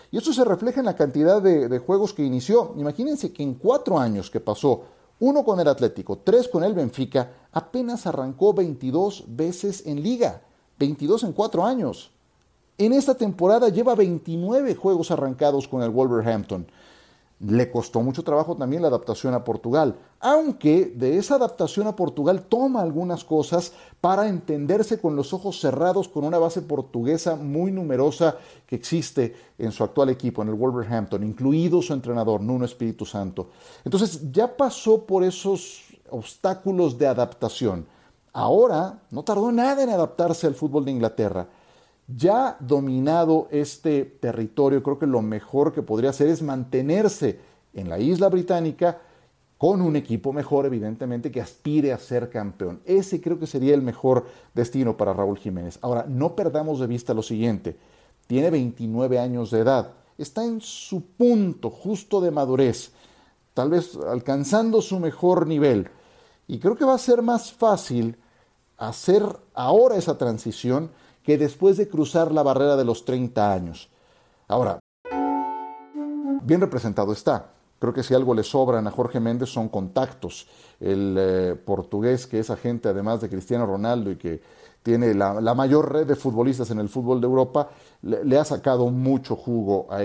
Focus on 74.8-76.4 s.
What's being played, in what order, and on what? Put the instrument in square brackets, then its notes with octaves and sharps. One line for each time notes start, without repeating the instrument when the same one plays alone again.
[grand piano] B4
[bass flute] C#4 [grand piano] F#4 A4
[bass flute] D4
C#4